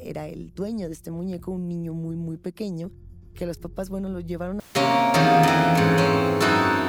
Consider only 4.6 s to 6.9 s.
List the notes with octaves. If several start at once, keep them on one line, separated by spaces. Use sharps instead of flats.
C3 A#3 C#4
E2 D#3 F3 A#3 C#4
F2 E3
G#2 C#4
C4 C#4
F#2 D#4 E4 F#4 A4